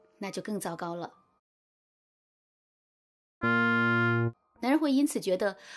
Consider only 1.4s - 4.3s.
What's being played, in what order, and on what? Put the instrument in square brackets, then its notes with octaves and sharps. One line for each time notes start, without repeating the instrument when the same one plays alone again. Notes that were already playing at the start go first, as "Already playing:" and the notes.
[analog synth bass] A#2 [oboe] F4